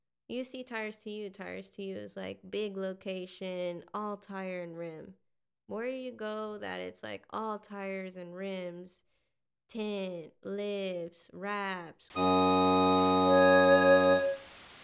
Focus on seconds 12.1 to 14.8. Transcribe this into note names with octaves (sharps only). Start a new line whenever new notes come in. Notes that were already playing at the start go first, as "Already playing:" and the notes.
F#2 D#6
C#5